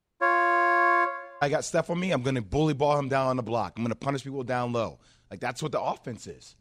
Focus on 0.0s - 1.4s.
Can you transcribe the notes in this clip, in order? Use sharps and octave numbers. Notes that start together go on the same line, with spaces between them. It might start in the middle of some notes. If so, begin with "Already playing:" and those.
F4 C#5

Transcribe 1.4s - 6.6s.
I got Steph on me. I'm going to bully ball him down on the block. I'm going to punish people down low. Like that's what the offense is.